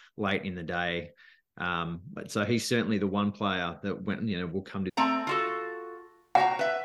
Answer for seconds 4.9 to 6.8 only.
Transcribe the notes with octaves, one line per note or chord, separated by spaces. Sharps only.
A3 C4 A#5
F4 F#4 A4
F#4 F#5 G5 A#5
B4 E5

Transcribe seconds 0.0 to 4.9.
late in the day. Um, but so he's certainly the one player that went, you know, will come to